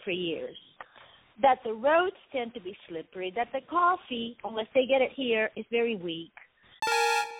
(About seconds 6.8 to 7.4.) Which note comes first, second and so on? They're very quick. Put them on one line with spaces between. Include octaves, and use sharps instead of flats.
A5 A#4 G#5